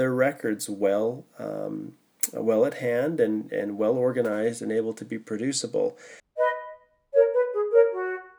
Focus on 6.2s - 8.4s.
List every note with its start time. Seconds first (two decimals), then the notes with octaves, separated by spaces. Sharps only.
6.37 B4 D#5
7.14 A#4 C#5
7.34 B4
7.53 G#4
7.73 A#4 C#5
7.91 F#4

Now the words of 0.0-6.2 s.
their records well um, well at hand and, and well organized and able to be producible,